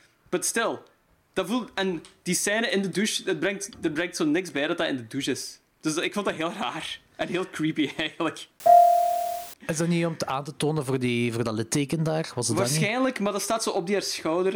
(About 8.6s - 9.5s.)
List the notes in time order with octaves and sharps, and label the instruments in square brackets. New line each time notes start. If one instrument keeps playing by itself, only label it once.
[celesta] E5 F5